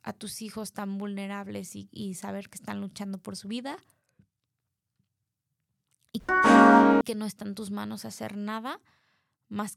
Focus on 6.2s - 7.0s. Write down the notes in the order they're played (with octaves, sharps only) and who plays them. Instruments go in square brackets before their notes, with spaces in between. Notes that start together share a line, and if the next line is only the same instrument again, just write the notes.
[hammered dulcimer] F#4
[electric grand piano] G#3 C#4 D#4 [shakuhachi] A#3 [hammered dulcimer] A#4 G5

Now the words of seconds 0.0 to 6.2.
a tus hijos tan vulnerables y, saber que están luchando por su vida y